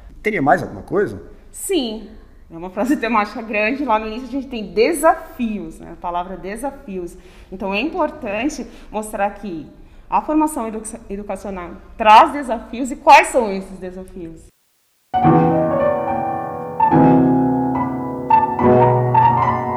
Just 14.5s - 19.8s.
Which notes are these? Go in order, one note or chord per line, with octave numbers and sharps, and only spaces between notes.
F#5
E2 C#3 E3 G5
D#5
C#5
D5
G5
A5
D2 C3 E3 G#3 C4 G#5
B5
A5
B1 B2 G#3 B3 B5
A#5
A5
A#5
C6
B5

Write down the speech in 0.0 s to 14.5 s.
Teria mais alguma coisa? Sim, é uma frase temática grande. Lá no início a gente tem desafios, né? a palavra desafios. Então é importante mostrar que a formação edu- educacional traz desafios e quais são esses desafios?